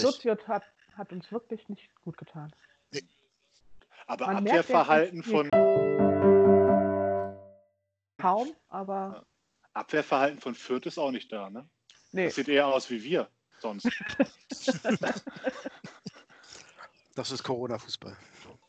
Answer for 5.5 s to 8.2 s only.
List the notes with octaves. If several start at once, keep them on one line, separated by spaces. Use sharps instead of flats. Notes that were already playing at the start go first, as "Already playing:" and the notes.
G3 E5
D3
G2
G3
G2
G2